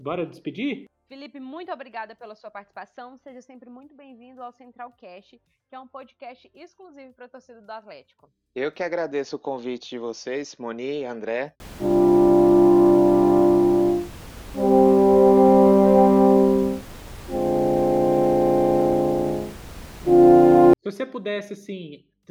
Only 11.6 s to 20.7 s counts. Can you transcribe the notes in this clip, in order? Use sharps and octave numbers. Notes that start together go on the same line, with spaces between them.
C3 G3 D4 F4
G3 C4 G4
D3 G#3 C4 F4
D3 F3 C4 F4